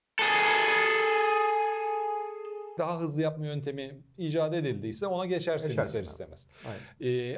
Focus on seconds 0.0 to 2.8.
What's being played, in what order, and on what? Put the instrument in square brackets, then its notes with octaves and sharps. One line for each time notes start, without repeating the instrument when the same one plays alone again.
[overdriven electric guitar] G#4 A4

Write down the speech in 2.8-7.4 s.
daha hızlı yapma yöntemi icat edildiyse ona geçersin, Geçersin ister abi. istemez. Aynen. Ee,